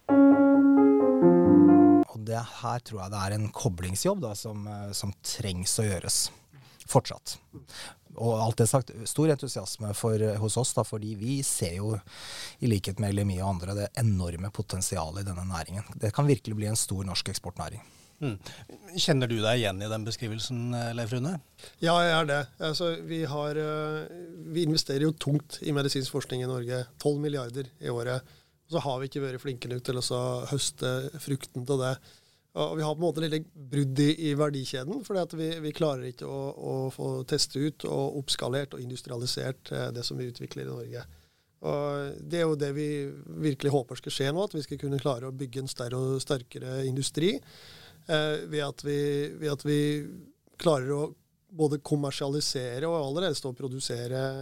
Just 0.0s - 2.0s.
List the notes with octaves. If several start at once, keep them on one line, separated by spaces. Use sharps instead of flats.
C#4
C#4
C#4
G#4
C4
F3
G2
F4